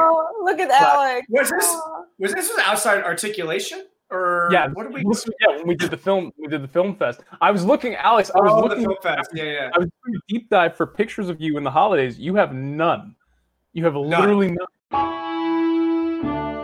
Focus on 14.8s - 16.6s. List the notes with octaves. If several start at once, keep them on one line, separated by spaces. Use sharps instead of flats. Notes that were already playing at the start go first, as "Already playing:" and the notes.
E4 G#5 C#6
D2 D4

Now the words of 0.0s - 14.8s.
Oh, look at Alex. Was this was this was outside articulation? Or Yeah, what did we this yeah, when we did the film, we did the film fest. I was looking, Alex. I was Oh, the looking. film fest. Yeah, yeah. I was doing a deep dive for pictures of you in the holidays. You have none. You have literally none.